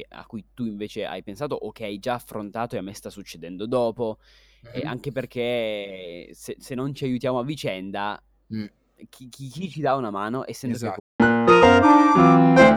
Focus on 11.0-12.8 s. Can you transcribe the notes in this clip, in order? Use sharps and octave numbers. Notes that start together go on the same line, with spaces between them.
A#2 F#6
F3 A#4 D#6
F#2 B3 C5 F5 A#5
D4 D#4 D6
E3 F#3 C4 F4
D2 E4 C5 G5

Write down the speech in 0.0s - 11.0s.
a cui tu invece hai pensato o che hai già affrontato e a me sta succedendo dopo, mm. e anche perché se, se, non ci aiutiamo a vicenda, mm. chi, chi, chi, ci dà una mano, essendo esatto. che